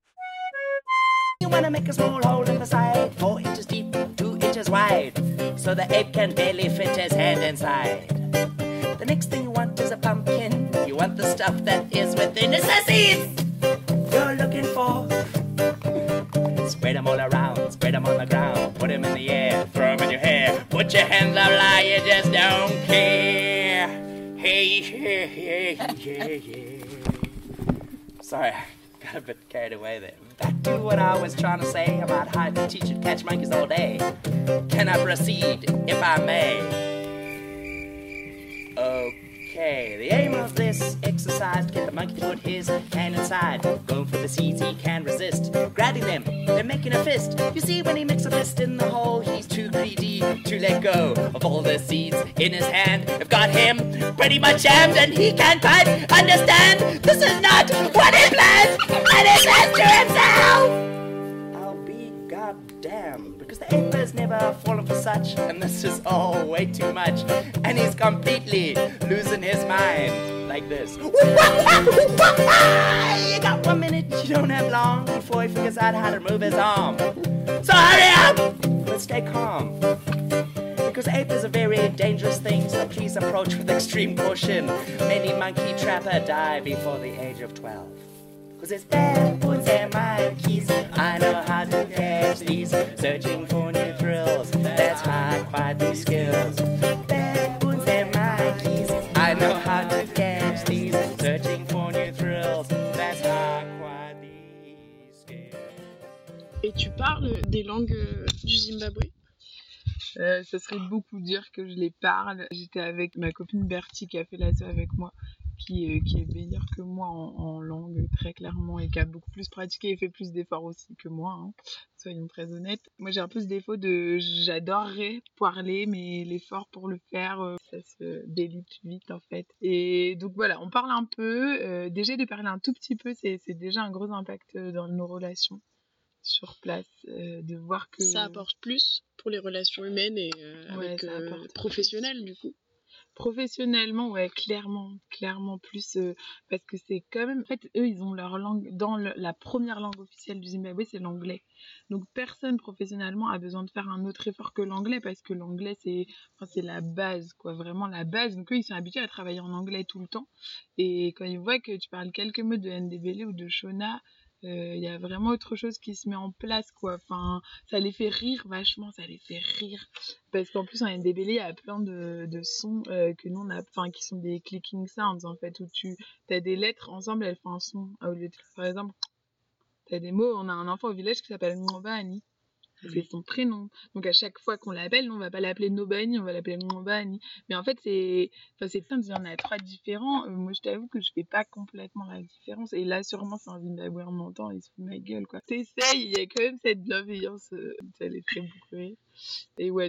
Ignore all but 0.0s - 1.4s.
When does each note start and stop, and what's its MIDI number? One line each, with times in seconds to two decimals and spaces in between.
0.18 0.48 78
0.53 0.78 73
0.87 1.29 84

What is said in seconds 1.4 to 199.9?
you wanna make a small hole in the side, four inches deep, two inches wide, so the ape can barely fit his hand inside. The next thing you want is a pumpkin. You want the stuff that is within the seeds you're looking for. Spread them all around, spread them on the ground, put them in the air, throw them in your hair. Put your hands up like you just don't care. Hey, hey, hey, hey, hey. Sorry, I got a bit carried away there. Back to what I was trying to say about how to teach to catch monkeys all day. Can I proceed, if I may? Okay, the aim of this exercise to get the monkey to put his hand inside. Going for the seeds he can resist. Grabbing them, they're making a fist. You see, when he makes a fist in the hole, he's too greedy to let go of all the seeds in his hand. I've got him pretty much jammed, and he can't quite understand. This is not what he planned, and he says to himself. I'll be goddamn has never fallen for such, and this is all way too much, and he's completely losing his mind like this. you got one minute, you don't have long before he figures out how to move his arm. So hurry up, but stay calm. Because ape is a very dangerous thing, so please approach with extreme caution. Many monkey trapper die before the age of 12. Cause it's baboons and monkeys. I know how to catch these. Searching for new thrills. That's how I acquired these skills. Baboons and monkeys. I know how to catch these. Searching for new thrills. That's how I acquired these skills. Et tu parles des langues euh, du Zimbabwe? Euh, ça serait beaucoup dire que je les parle. J'étais avec ma copine Bertie qui a fait l'assaut avec moi, qui, qui est meilleure que moi en, en langue, très clairement, et qui a beaucoup plus pratiqué et fait plus d'efforts aussi que moi, hein, soyons très honnêtes. Moi, j'ai un peu ce défaut de j'adorerais parler, mais l'effort pour le faire, euh, ça se délite vite en fait. Et donc voilà, on parle un peu. euh, déjà de parler un tout petit peu, c'est déjà un gros impact euh, dans nos relations sur place, euh, de voir que Ça apporte plus pour les relations humaines et euh, Ouais, avec euh, professionnelles du coup. Professionnellement, ouais, clairement, clairement plus euh, parce que c'est quand même. En fait, eux, ils ont leur langue dans la première langue officielle du Zimbabwe, c'est l'anglais. Donc personne professionnellement a besoin de faire un autre effort que l'anglais parce que l'anglais c'est, c'est la base, quoi, vraiment la base. Donc eux, ils sont habitués à travailler en anglais tout le temps. Et quand ils voient que tu parles quelques mots de Ndebele ou de Shona, Il y a vraiment autre chose qui se met en place, quoi. Enfin, ça les fait rire vachement, ça les fait rire. Parce qu'en plus, en NDBL, il y a plein de, sons euh, que nous, on a, enfin, qui sont des clicking sounds, en fait, où tu as des lettres ensemble, elles font un son. Par exemple, tu as des mots, on a un enfant au village qui s'appelle C'est son prénom. Donc à chaque fois qu'on l'appelle, on va pas l'appeler Nobani, on va l'appeler Mwambani. Mais en fait, c'est, enfin, c'est plein, il y en a trois différents. Euh, moi, je t'avoue que je fais pas complètement la différence. Et là, sûrement, c'est un Zimbabwe en m'entend, il se fout de ma gueule, quoi. T'essayes, il y a quand même cette bienveillance, euh, ça les fait beaucoup. Et ouais,